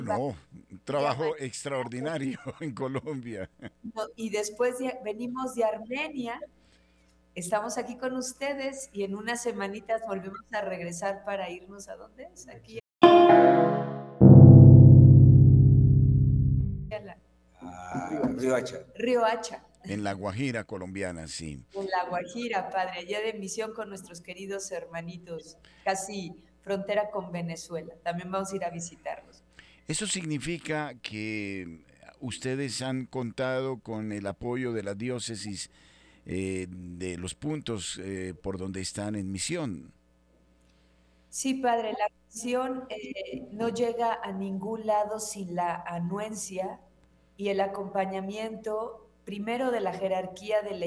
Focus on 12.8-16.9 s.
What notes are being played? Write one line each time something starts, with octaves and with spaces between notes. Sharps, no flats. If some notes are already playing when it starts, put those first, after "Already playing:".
G#3 F4
C#3 E3 G#3
G1 C2